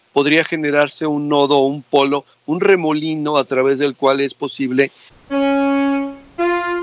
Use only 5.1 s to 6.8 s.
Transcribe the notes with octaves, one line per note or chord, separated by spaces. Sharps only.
C#4
F4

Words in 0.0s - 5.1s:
podría generarse un nodo o un polo, un remolino a través del cual es posible